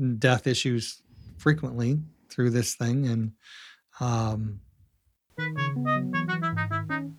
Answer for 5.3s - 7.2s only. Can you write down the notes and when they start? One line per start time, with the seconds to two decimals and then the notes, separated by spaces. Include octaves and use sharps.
5.38 D#3 B4
5.58 C#3 C#5
5.76 B3
5.86 D#5
5.95 F#3
6.14 E3 C#5
6.29 F#4
6.33 E3
6.42 E4
6.52 G#2 D#4
6.71 D#3 E4
6.90 C#4 D#4